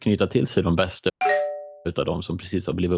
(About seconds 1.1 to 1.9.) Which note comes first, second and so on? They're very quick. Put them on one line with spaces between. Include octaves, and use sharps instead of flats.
F#5 G#4 D5